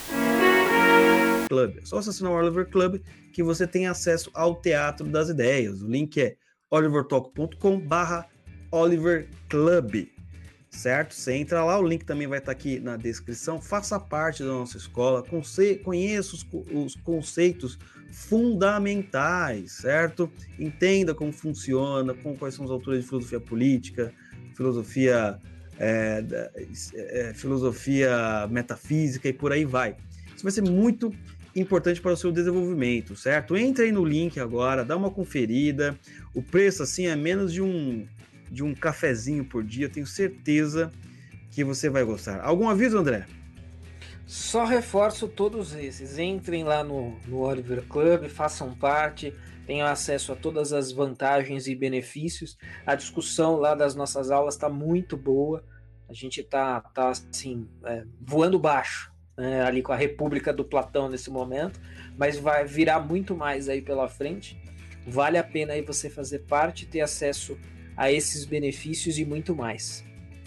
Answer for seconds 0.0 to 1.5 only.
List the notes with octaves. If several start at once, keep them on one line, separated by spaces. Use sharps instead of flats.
E3 A#3 C#4 E4
F#4
F#3 A#3 C#4 E4 A#4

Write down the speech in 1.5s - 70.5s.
Club. É só você assinar o Oliver Club que você tem acesso ao Teatro das Ideias. O link é olivertalk.com barra Oliver Club. Certo? Você entra lá, o link também vai estar aqui na descrição. Faça parte da nossa escola, conheça os, os conceitos fundamentais, certo? Entenda como funciona, com quais são os autores de filosofia política, filosofia, é, é, filosofia metafísica e por aí vai. Isso vai ser muito importante para o seu desenvolvimento, certo? Entre aí no link agora, dá uma conferida. O preço assim é menos de um de um cafezinho por dia. Tenho certeza que você vai gostar. Algum aviso, André? Só reforço todos esses. Entrem lá no, no Oliver Club, façam parte tenham acesso a todas as vantagens e benefícios. A discussão lá das nossas aulas está muito boa. A gente está tá, assim, é, voando baixo né, ali com a República do Platão nesse momento, mas vai virar muito mais aí pela frente. vale a pena aí você fazer parte, ter acesso a esses benefícios e muito mais.